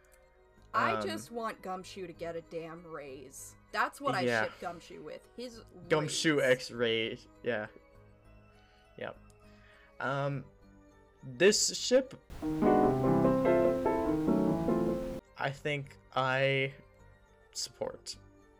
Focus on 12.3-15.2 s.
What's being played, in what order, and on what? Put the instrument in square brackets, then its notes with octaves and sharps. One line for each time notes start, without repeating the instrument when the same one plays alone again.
[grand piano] D#3
G#3 B3 D4 F#4
C3
E3 G3 C4
C4
F4 A4 C5 E5
C4
E4 A4
D#3
F#3 A3 C#4
E3
A3 C4 F4
C4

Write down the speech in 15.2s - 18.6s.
I think I support.